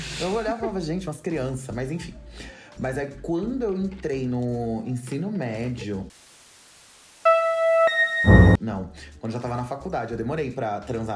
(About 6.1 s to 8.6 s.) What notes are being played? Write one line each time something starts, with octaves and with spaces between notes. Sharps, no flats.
E5
A#6
B1 F2 G#2